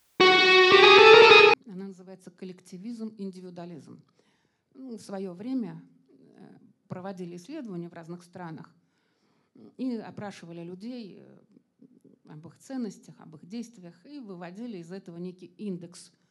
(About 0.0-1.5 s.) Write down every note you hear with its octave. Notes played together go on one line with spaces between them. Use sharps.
F#4
G4
G#4
A4
A#4
A4
G#4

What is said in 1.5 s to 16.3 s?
Она называется коллективизм, индивидуализм. Ну, в свое время э, проводили исследования в разных странах и опрашивали людей э, об их ценностях, об их действиях и выводили из этого некий индекс